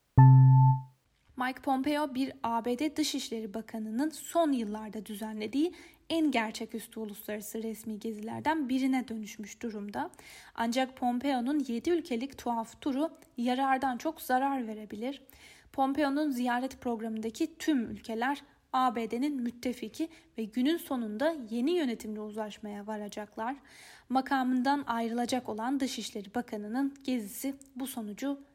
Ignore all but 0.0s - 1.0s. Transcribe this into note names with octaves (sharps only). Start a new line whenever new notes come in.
C3 A5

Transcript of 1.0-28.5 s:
Mike Pompeo bir ABD Dışişleri Bakanı'nın son yıllarda düzenlediği en gerçeküstü uluslararası resmi gezilerden birine dönüşmüş durumda. Ancak Pompeo'nun 7 ülkelik tuhaf turu yarardan çok zarar verebilir. Pompeo'nun ziyaret programındaki tüm ülkeler ABD'nin müttefiki ve günün sonunda yeni yönetimle uzlaşmaya varacaklar. Makamından ayrılacak olan Dışişleri Bakanı'nın gezisi bu sonucu